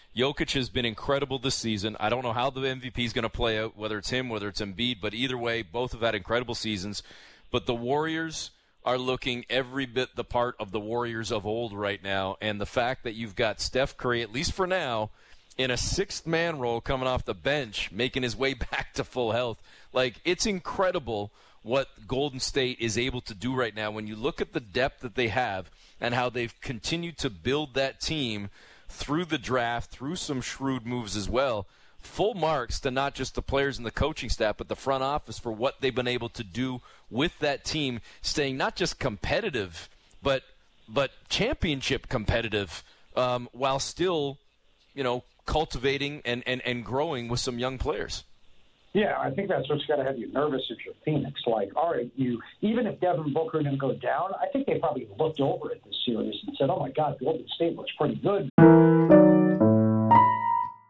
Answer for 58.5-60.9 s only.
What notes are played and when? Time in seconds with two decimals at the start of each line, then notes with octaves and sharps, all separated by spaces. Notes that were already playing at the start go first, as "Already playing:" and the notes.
58.58 E3 E4 A#4
59.09 D#3 F#3 D5
59.60 A2
60.11 A#5 B5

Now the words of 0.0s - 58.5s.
Jokic has been incredible this season. I don't know how the MVP is going to play out, whether it's him, whether it's Embiid, but either way, both have had incredible seasons. But the Warriors are looking every bit the part of the Warriors of old right now, and the fact that you've got Steph Curry, at least for now, in a sixth man role coming off the bench, making his way back to full health. Like, it's incredible what Golden State is able to do right now when you look at the depth that they have and how they've continued to build that team through the draft, through some shrewd moves as well. Full marks to not just the players and the coaching staff, but the front office for what they've been able to do with that team, staying not just competitive, but but championship competitive, um, while still, you know, cultivating and, and, and growing with some young players. Yeah, I think that's what's got to have you nervous if you're Phoenix. Like, all right, you even if Devin Booker didn't go down, I think they probably looked over at this series and said, "Oh my God, Golden State looks pretty good."